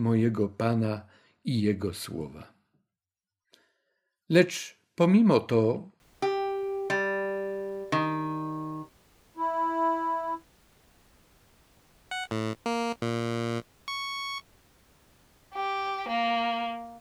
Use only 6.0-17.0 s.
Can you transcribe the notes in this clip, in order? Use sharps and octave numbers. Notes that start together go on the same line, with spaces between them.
G4
G3
D#3
E4
F#5
A2
A#3
A#2
C#6
G4
A#3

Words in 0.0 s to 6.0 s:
mojego Pana i Jego słowa. Lecz pomimo to,